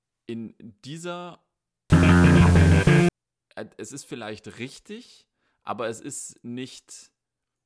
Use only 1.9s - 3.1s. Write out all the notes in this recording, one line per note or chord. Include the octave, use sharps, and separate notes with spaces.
F2 D#3
D#3
F2
D3 D#3
F3
F2
D3
G2 D#3
G2
D3 F3